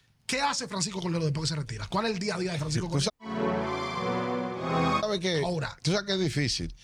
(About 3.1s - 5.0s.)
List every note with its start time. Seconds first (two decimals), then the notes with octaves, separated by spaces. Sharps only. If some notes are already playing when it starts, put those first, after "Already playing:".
3.19 E2 C#3 F#3 A3 B5 C#6
3.53 C6 D6
3.87 A#2 F#3 B3
4.53 E2 C3 E3 G#3 C4 C#6 D#6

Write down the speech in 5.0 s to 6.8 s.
sabes que, Ahora. tú sabes que es difícil.